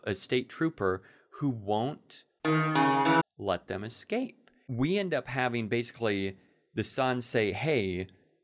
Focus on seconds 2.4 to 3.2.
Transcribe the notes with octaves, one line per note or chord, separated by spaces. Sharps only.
D#3
C#3
C#3 E3